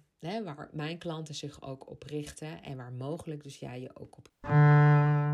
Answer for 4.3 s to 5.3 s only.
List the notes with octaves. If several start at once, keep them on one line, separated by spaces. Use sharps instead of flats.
D3